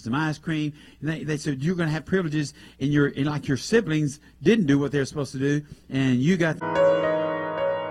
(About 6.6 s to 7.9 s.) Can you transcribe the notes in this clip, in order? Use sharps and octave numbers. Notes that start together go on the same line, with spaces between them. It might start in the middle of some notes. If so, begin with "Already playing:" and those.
Already playing: G#2 E3 B3 D#4 A#4 B4
C#5
D#5
C#5